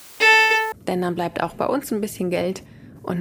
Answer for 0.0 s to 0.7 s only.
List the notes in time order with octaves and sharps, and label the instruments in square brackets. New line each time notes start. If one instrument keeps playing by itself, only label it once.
[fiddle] A4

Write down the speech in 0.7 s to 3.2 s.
denn dann bleibt auch bei uns ein bisschen Geld und